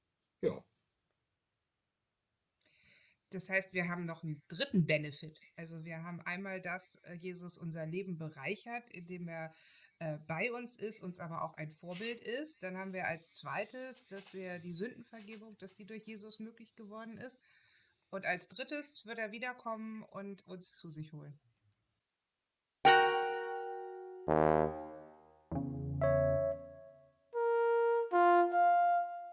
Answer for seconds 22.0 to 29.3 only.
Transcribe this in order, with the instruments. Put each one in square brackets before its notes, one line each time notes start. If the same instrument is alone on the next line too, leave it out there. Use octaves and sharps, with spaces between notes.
[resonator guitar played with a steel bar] F#4 A#4 G5
[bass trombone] D#2
[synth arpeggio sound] E2 C#3
[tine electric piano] C#5 E5
[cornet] A#4
F4
F5